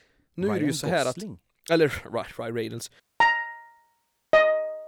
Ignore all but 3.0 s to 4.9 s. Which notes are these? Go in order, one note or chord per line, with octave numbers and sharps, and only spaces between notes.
A#5
D#5